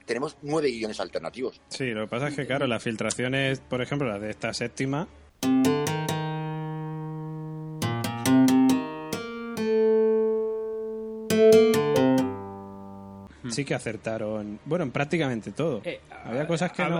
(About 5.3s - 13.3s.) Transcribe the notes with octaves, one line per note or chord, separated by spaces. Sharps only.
C3
D3
D#3
D#3
A#2
A#2
C3
C3
D#3
A#3
A3
A3
A#3
D3
C3
G2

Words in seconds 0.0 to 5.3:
tenemos nueve guiones alternativos. Sí, lo que pasa es que, claro, las filtraciones, por ejemplo, las de esta séptima,